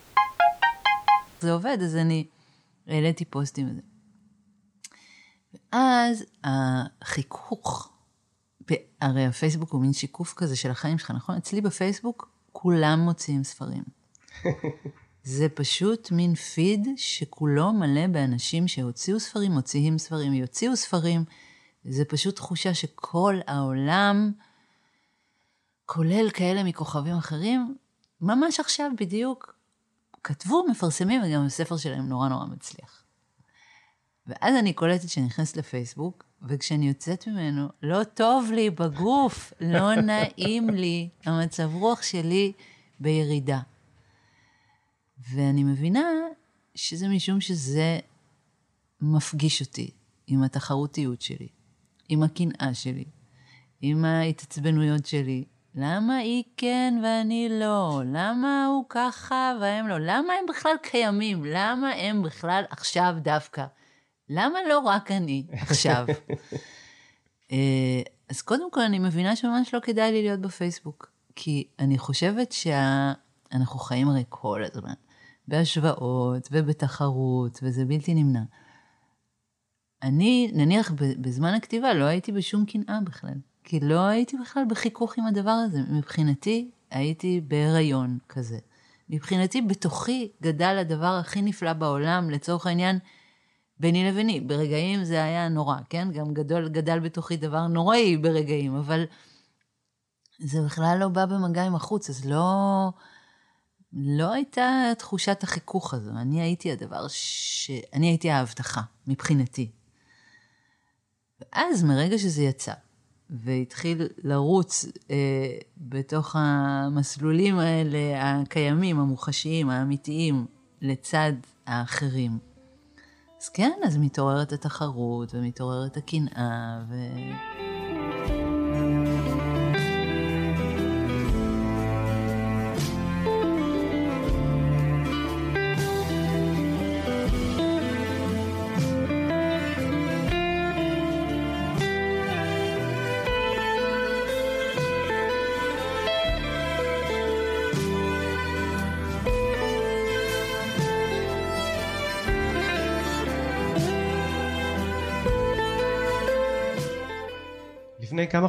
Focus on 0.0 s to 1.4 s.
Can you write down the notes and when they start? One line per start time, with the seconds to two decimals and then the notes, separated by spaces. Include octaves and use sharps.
0.17 G#5 C6
0.40 F5 G#5
0.62 G5 A#5
0.85 G#5 C6
1.08 G#5 C6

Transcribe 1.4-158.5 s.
זה עובד, אז אני העליתי פוסטים. ואז החיכוך, הרי הפייסבוק הוא מין שיקוף כזה של החיים שלך, נכון? אצלי בפייסבוק כולם מוציאים ספרים. זה פשוט מין פיד שכולו מלא באנשים שהוציאו ספרים, מוציאים ספרים, יוציאו ספרים. זה פשוט תחושה שכל העולם, כולל כאלה מכוכבים אחרים, ממש עכשיו בדיוק כתבו, מפרסמים, וגם הספר שלהם נורא נורא מצליח. ואז אני קולטת שאני נכנסת לפייסבוק, וכשאני יוצאת ממנו, לא טוב לי בגוף, לא נעים לי, המצב רוח שלי בירידה. ואני מבינה שזה משום שזה מפגיש אותי עם התחרותיות שלי, עם הקנאה שלי, עם ההתעצבנויות שלי. למה היא כן ואני לא? למה הוא ככה והם לא? למה הם בכלל קיימים? למה הם בכלל עכשיו דווקא? למה לא רק אני עכשיו? אה, אז קודם כל אני מבינה שממש לא כדאי לי להיות בפייסבוק, כי אני חושבת שאנחנו חיים הרי כל הזמן בהשוואות ובתחרות, וזה בלתי נמנע. אני, נניח בזמן הכתיבה, לא הייתי בשום קנאה בכלל, כי לא הייתי בכלל בחיכוך עם הדבר הזה. מבחינתי, הייתי בהיריון כזה. מבחינתי, בתוכי גדל הדבר הכי נפלא בעולם, לצורך העניין, ביני לביני. ברגעים זה היה נורא, כן? גם גדול, גדל בתוכי דבר נוראי ברגעים, אבל זה בכלל לא בא במגע עם החוץ, אז לא... לא הייתה תחושת החיכוך הזו, אני הייתי הדבר ש... אני הייתי ההבטחה, מבחינתי. ואז מרגע שזה יצא, והתחיל לרוץ אה, בתוך המסלולים האלה הקיימים, המוחשיים, האמיתיים, לצד האחרים, אז כן, אז מתעוררת התחרות ומתעוררת הקנאה ו... כמה